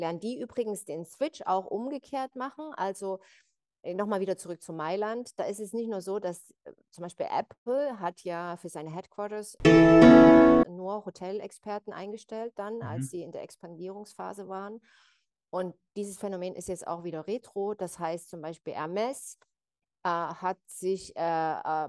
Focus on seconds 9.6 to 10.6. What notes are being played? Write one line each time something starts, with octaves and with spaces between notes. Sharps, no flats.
E3 A4
B3 C#4